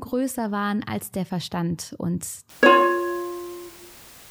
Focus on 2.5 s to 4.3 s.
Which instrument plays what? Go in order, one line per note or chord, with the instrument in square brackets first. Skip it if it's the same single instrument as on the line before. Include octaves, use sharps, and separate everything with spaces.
[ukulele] F4 C#5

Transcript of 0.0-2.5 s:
größer waren als der Verstand und